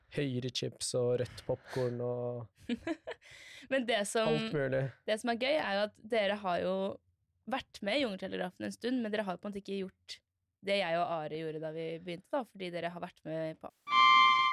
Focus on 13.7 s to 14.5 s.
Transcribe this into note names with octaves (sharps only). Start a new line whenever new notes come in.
C6 D6